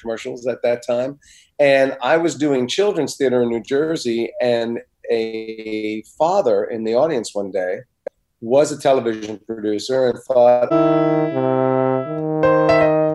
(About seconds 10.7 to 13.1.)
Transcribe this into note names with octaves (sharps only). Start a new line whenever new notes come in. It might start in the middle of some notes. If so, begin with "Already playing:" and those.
Already playing: D#3 E4
C3
D#3
C5
E5
D#5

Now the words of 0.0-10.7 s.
commercials at that time. And I was doing children's theater in New Jersey, and a father in the audience one day was a television producer and thought,